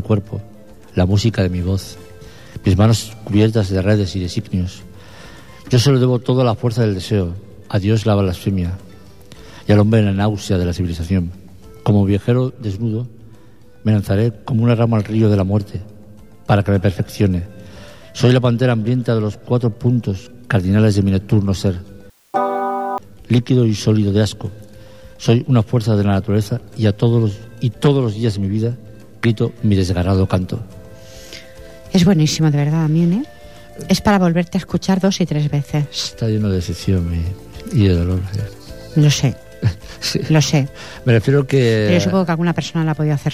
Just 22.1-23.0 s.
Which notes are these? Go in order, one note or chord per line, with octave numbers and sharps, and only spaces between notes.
G3 B3